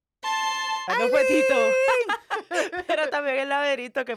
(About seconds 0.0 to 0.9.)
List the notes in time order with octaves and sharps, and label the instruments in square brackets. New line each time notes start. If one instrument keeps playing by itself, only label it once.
[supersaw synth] A5 [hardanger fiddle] C6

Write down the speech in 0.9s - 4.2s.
no fue Tito. pero también el laberinto, que